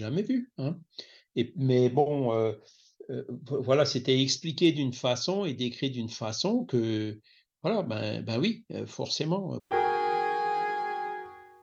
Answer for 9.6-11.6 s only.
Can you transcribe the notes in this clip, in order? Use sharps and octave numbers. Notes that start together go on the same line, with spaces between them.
F#4 G#4 A#4 G5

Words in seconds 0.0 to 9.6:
jamais vues. Hein. Et, mais bon, euh, euh, voilà, c'était expliqué d'une façon et décrit d'une façon que, voilà, ben, ben oui, euh, forcément,